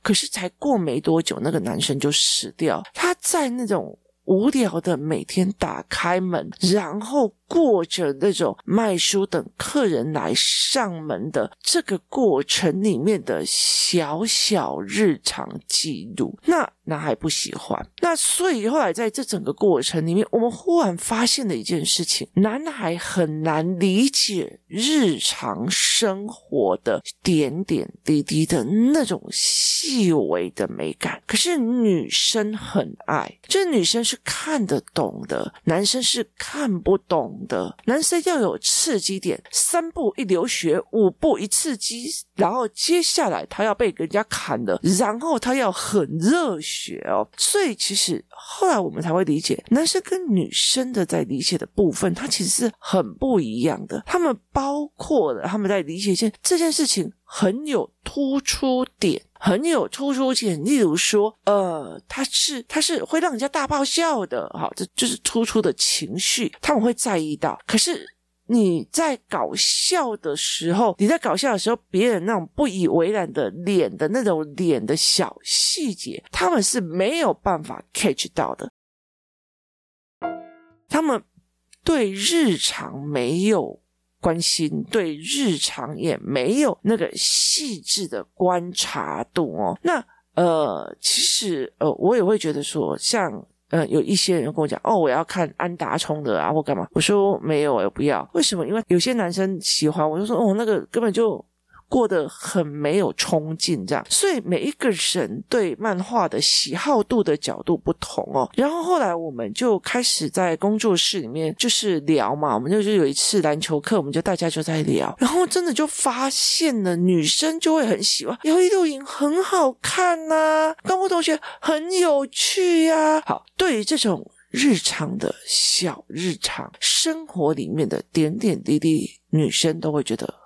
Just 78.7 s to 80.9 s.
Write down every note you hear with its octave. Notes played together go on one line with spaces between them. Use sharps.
E4 F5